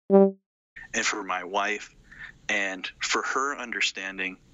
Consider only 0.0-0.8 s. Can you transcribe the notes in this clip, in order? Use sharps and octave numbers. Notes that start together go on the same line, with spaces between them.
G3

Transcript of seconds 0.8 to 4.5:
and for my wife and for her understanding